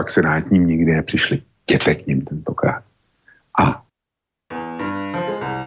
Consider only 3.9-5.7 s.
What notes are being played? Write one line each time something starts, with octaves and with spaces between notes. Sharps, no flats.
E2
G2
F3
G#3
C2